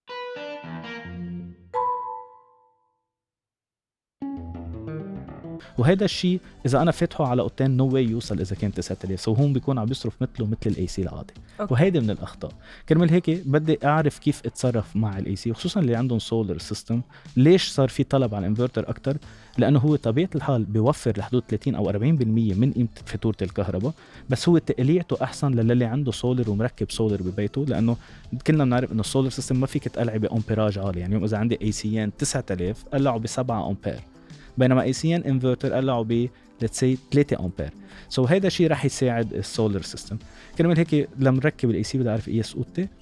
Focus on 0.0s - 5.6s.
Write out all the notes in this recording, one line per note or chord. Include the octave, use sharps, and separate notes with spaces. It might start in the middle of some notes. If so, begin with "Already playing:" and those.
B4
D4
E2
A#3
F2
B4 A5 B5 C6
C#4
E2
E2
A2
D#3
G3
C2
D1
E3